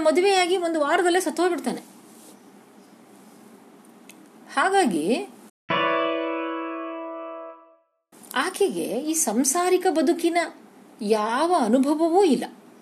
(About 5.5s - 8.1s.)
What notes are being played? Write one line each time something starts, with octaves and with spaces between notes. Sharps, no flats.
E4 B4 C#5 D5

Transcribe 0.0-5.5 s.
ಮದುವೆಯಾಗಿ ಒಂದು ವಾರದಲ್ಲೇ ಸತ್ತೋಗ್ಬಿಡ್ತಾನೆ. ಹಾಗಾಗಿ